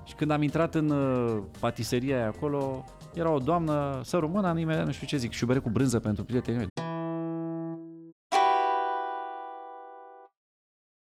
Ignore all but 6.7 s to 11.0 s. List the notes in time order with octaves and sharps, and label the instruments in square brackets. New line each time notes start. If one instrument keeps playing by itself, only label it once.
[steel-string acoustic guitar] E3
[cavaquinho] E4 F#4 G4 B4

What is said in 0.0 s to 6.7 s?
Și când am intrat în uh, patiseria aia acolo, era o doamnă, să română, nimeni, nu știu ce zic, șuberec cu brânză pentru prietenii mei.